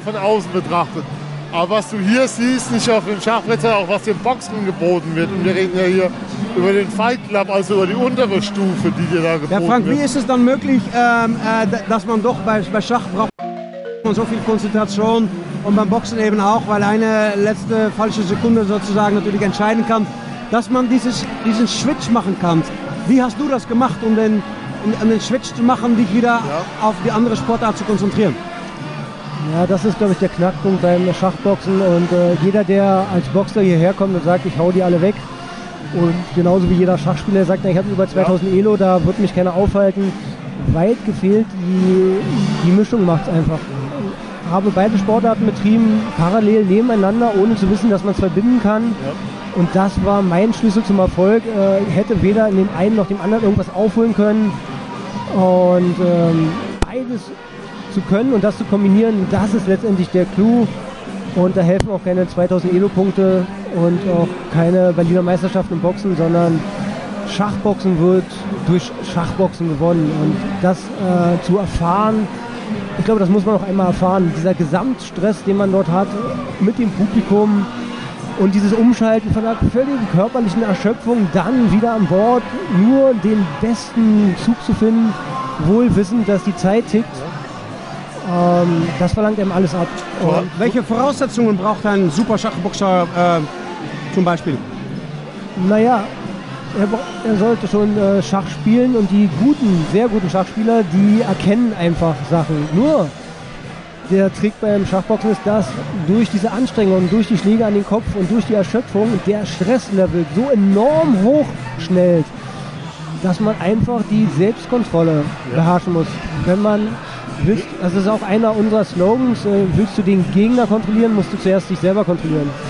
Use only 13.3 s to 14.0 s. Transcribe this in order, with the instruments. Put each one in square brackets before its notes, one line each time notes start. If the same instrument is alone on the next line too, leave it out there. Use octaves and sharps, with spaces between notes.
[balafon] F3 A#3 F4 F5
E5
C#5
A#4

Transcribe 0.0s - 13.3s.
von außen betrachtet. Aber was du hier siehst, nicht auf dem Schachbrett, sondern auch was dem Boxen geboten wird. Und wir reden ja hier über den Fight Club, also über die untere Stufe, die dir da geboten Ja, Frank, wird. wie ist es dann möglich, ähm, äh, dass man doch bei, bei Schach braucht